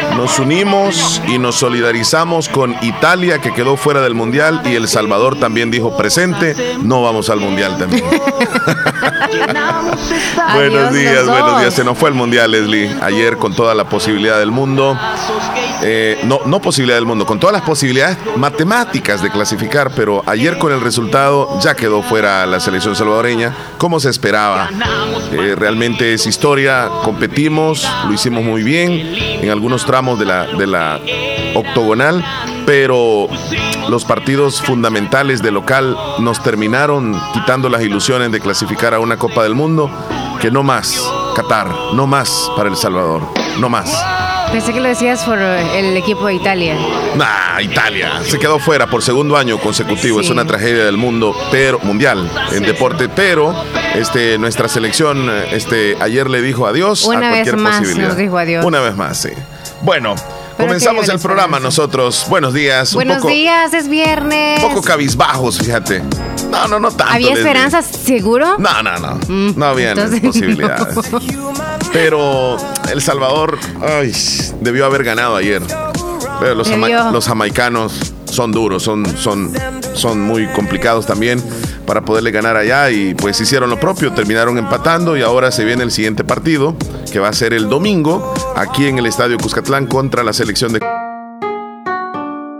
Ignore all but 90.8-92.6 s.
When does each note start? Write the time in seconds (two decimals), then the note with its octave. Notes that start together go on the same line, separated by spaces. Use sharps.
90.81 A#3
91.42 G#4
91.86 F#4
92.14 D4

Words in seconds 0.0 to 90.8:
Nos unimos y nos solidarizamos con Italia que quedó fuera del Mundial y El Salvador también dijo presente, no vamos al Mundial también. buenos días, buenos días. Se nos fue el Mundial, Leslie. Ayer con toda la posibilidad del mundo. Eh, no, no posibilidad del mundo, con todas las posibilidades matemáticas de clasificar, pero ayer con el resultado ya quedó fuera la selección salvadoreña, como se esperaba. Eh, realmente es historia, competimos, lo hicimos muy bien en algunos tramos de la, de la octogonal, pero los partidos fundamentales de local nos terminaron quitando las ilusiones de clasificar a una Copa del Mundo, que no más, Qatar, no más para El Salvador, no más. Pensé que lo decías por el equipo de Italia. Nah, Italia se quedó fuera por segundo año consecutivo. Es una tragedia del mundo, pero mundial en deporte. Pero este nuestra selección este ayer le dijo adiós una a cualquier vez más posibilidad. Nos dijo adiós. Una vez más, sí. Bueno. Pero comenzamos el programa nosotros. Buenos días. un Buenos poco, días, es viernes. Un poco cabizbajos, fíjate. No, no, no tanto. ¿Había esperanzas, seguro? No, no, no. Mm, no había posibilidades. Pero El Salvador ay, debió haber ganado ayer. Pero los, los jamaicanos son duros, son, son, son muy complicados también para poderle ganar allá y pues hicieron lo propio, terminaron empatando y ahora se viene el siguiente partido que va a ser el domingo aquí en el Estadio Cuscatlán contra la selección de